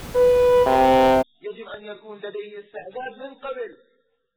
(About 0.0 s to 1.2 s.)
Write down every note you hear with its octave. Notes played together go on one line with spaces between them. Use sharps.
B4
C3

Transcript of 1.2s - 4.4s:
يجب أن يكون لديه استعداد من قبل.